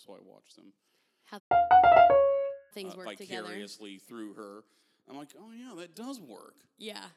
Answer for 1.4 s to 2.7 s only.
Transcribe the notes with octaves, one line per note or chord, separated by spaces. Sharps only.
F5
F#5
F5
E5
F5
C#5